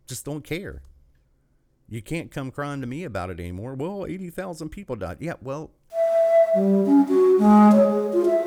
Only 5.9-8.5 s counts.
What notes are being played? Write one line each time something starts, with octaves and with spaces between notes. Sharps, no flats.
E5
G3
C#4
F#4
G#3
C#5
G#4
F4
E5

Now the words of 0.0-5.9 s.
Just don't care. You can't come crying to me about it anymore. Well, 80,000 people died. Yeah, well,